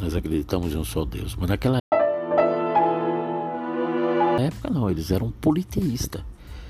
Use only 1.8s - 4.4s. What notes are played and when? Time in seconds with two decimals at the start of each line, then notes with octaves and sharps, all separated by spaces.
1.92 E5
1.99 E3 B3 F4 A4 D5
2.31 D5
2.38 E5
2.75 G#5
3.50 E3 B3 F4 B4 D5
4.20 G#5